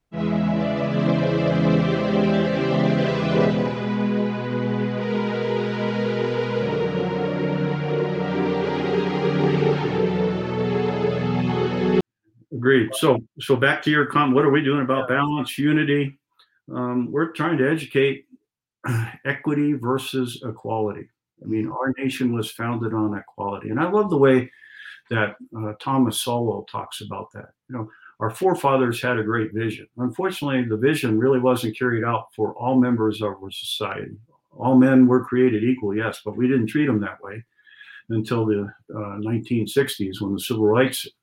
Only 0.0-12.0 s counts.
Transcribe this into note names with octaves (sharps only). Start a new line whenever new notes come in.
E2 C#3 E3 G#3 E5
D5
C5
G4
C5
B4
B2 G#3 B4
A#4
F2 D3 F#3
G4
G#4
A4
E2 B2 F#3
G#4
F#4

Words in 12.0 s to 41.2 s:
Agreed. So so back to your comment. What are we doing about balance, unity? Um, we're trying to educate equity versus equality. I mean, our nation was founded on equality, and I love the way that uh, Thomas Sowell talks about that. You know, our forefathers had a great vision. Unfortunately, the vision really wasn't carried out for all members of our society. All men were created equal, yes, but we didn't treat them that way until the uh, 1960s when the civil rights